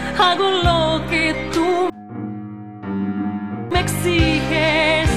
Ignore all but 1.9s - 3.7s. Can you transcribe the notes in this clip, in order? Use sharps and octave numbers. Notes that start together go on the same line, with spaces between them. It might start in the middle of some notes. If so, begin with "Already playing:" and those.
Already playing: G#2
A#2
G#2
G2
G#2
G#2
A#2